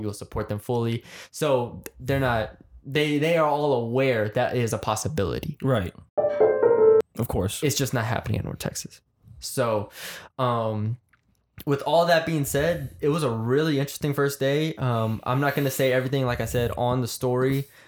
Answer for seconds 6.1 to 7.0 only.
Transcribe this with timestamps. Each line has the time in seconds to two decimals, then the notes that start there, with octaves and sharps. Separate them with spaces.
6.18 D5
6.40 C5
6.63 A#4
6.78 A4